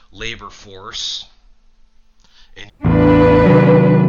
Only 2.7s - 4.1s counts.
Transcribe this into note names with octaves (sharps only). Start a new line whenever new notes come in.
A1 E2 D4 B4
C3 D#3 F#3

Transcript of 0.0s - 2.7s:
labor force. And